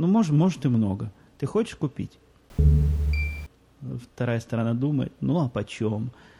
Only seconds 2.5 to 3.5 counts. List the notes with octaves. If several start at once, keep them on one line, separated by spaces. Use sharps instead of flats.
D2
D7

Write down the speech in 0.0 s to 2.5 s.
Ну, может, может и много. Ты хочешь купить?